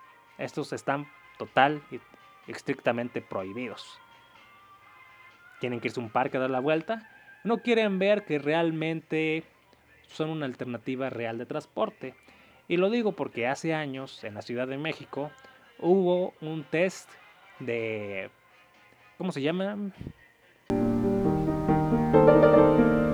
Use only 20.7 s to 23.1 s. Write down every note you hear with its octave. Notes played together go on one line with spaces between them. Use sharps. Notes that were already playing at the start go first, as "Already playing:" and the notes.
Already playing: A#2 G3 D4 G4
A#2
G3
D#3
D#4
D#3
A#3
D#3 A4 C5
A#4 D5
D#4
A#4 D5
D5
D#3 A4 C5
A#3